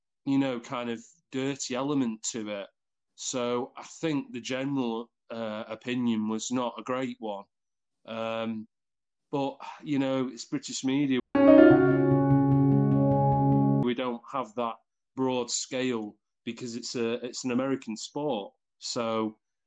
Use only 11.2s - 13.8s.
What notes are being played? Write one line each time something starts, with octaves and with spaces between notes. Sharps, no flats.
C#4
D#4
F4
C#3 F#4
C#4
C#3
C#3
C#3
G#3
C#4
C#3
C#3
G#3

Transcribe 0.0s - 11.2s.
you know, kind of dirty element to it. So I think the general uh, opinion was not a great one. Um, but, you know, it's British media.